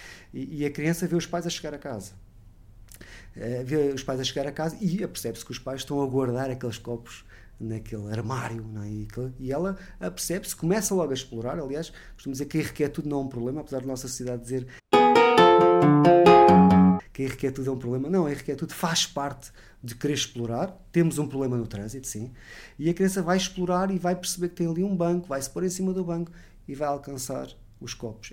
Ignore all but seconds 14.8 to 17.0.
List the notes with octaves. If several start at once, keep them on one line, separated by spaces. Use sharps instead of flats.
B3 G#4
B3 A#4
F3 A4
F3
D3
F3
F3 G#4
F#2
F#2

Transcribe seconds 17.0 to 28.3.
que a irrequietude é um problema. Não, a irrequietude faz parte de querer explorar. Temos um problema no trânsito, sim, e a criança vai explorar e vai perceber que tem ali um banco, vai se pôr em cima do banco e vai alcançar os copos.